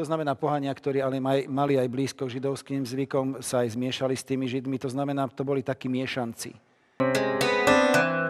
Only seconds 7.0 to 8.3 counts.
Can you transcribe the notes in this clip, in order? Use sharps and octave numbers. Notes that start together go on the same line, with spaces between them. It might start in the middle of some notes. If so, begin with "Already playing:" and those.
Already playing: C3 C4 C#4
G#3
B3
C4 D4
E3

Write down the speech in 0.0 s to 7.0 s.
znamená pohania, ktorí ale maj, mali aj blízko židovským zvykom, sa aj zmiešali s tými Židmi. To znamená, to boli takí miešanci,